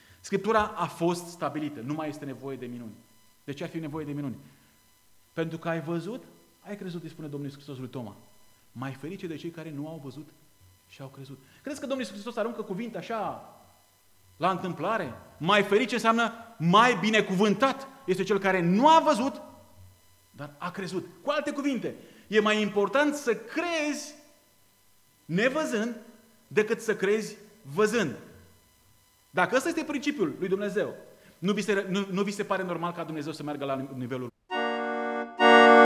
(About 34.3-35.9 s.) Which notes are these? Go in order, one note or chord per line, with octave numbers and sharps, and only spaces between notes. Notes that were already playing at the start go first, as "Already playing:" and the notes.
A#3 D4 F#4 A#5
A#3 D4 F#4 A#5